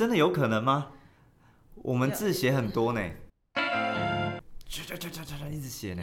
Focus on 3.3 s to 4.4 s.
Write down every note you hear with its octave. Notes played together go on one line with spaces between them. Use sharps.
C#4 D4 E4 F5
A2 C4
D2 G#2 F3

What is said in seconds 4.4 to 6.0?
唰唰唰唰唰一直写呢。